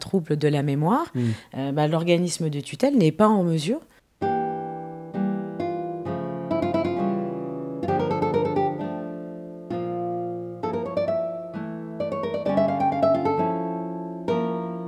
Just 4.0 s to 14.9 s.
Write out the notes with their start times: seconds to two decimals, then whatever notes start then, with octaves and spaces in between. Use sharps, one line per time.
4.21 E3 A#3 D4 G4
5.14 E3 G3 A#3
5.60 F4
6.05 C#3 F3 A3
6.51 E4
6.62 F4
6.74 E4
6.84 F4
6.96 C#3 E3 G3 C#4
7.83 F4
7.88 D3 F3 A#3 D4 G4
7.99 A#4
8.11 A4
8.22 A4
8.34 A#4
8.45 A4
8.56 G4
8.79 F3 A3 D4
9.70 A#2 F3 A#3 F4
10.63 F3 A#3 E4 A4
10.73 A#4
10.86 C#5
10.97 D5
11.08 E5
11.54 E3 A3 E4
12.00 D5
12.12 C#5
12.23 A#4
12.34 D5
12.45 D3 G3 C#4 D5
12.57 E5
12.68 F5
12.80 G5
12.92 F5
13.03 E5
13.14 F4
13.25 A4
13.38 F3 C#4 E4
14.28 F3 A#3 C#4 E4 A#4